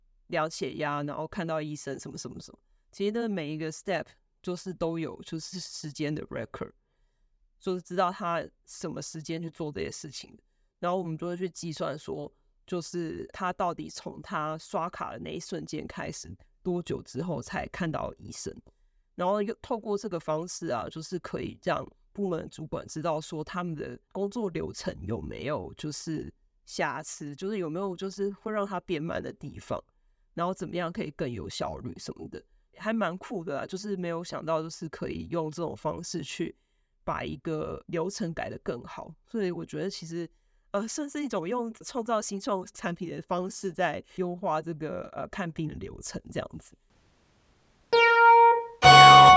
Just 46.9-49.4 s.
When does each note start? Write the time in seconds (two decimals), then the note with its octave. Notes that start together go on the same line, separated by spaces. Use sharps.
47.93 A#4
48.84 C#2 F#5 C#6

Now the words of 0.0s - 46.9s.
量血压，然后看到医生什么什么什么，其实的每一个 step 就是都有就是时间的 record，就是知道他什么时间去做这些事情，然后我们就会去计算说，就是他到底从他刷卡的那一瞬间开始多久之后才看到医生。然后又透过这个方式啊，就是可以让部门主管知道说他们的工作流程有没有就是瑕疵，就是有没有就是会让他变慢的地方，然后怎么样可以更有效率什么的，还蛮酷的啊。就是没有想到就是可以用这种方式去把一个流程改得更好，所以我觉得其实呃算是一种用创造新创产品的方式在优化这个呃看病的流程这样子，